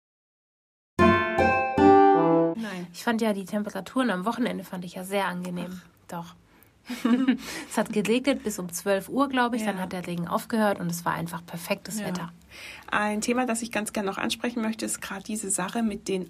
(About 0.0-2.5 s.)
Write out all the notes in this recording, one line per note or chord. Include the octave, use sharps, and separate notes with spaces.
A3 F4
C5 G5
D4 G4
E3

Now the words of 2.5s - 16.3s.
Nein. Ich fand ja die Temperaturen am Wochenende fand ich ja sehr angenehm. Doch. es hat geregnet bis um 12 Uhr, glaube ich. Ja. Dann hat der Regen aufgehört und es war einfach perfektes ja. Wetter. Ein Thema, das ich ganz gerne noch ansprechen möchte, ist gerade diese Sache mit den